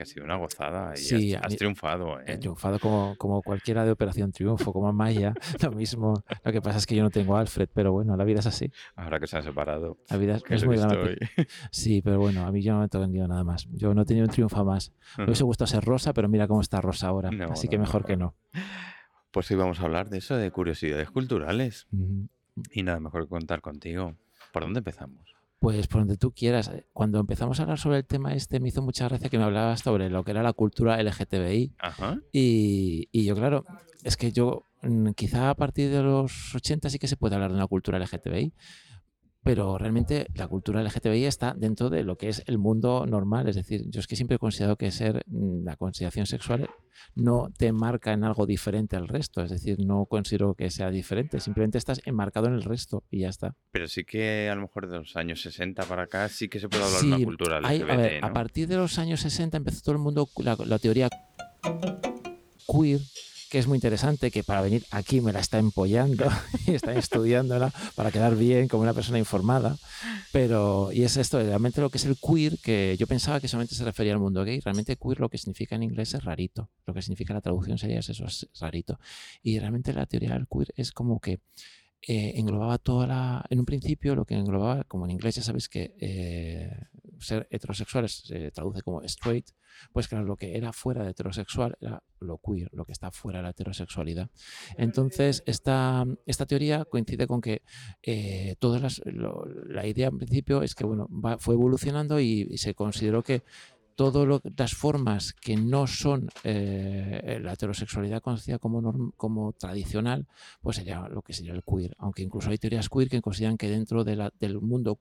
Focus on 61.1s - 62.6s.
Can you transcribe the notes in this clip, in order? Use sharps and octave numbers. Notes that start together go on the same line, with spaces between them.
F#5
F5
E3 D4 D#4 F4 B5 D#6
D#3 F#3
A#3 B3 D4 E4 F#4 B4
F4